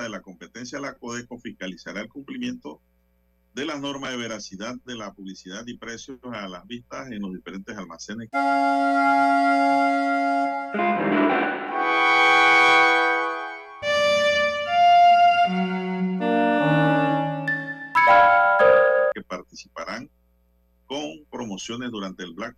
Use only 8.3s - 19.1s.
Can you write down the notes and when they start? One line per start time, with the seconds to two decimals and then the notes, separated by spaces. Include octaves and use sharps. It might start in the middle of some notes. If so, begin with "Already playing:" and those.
8.34 C#4 F5
10.74 G#3 F4
10.96 F2 G#2 D#3 E3 G3
11.11 D4 E4 F#4 A#4
11.30 C#4 F4 B4 F#5 G5
11.70 E4 G#4 B4 F#5 G5 C#6
13.85 D5
14.69 F5
15.48 F#3
16.21 A#3 D4
16.60 D#3 C#4
17.48 A6
17.95 B5 E6 G#6 C#7
18.07 D5 F5 G5 B5 F6
18.59 A#4 C5 D5 D#6 G#6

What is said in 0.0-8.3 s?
de la competencia, la CODECO fiscalizará el cumplimiento de las normas de veracidad de la publicidad y precios a las vistas en los diferentes almacenes